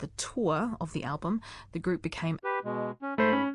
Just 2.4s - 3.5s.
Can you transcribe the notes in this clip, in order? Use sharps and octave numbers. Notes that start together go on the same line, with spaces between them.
G4 B4
B2 G#3
C#4
G#2 A3 C5 B5
C#4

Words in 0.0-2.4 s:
the tour of the album, the group became